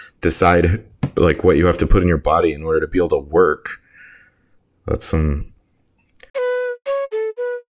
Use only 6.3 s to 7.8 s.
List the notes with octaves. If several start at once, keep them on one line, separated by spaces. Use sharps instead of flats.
C#5
B4
C#5
A4
B4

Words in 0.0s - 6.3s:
decide like what you have to put in your body in order to be able to work. That's some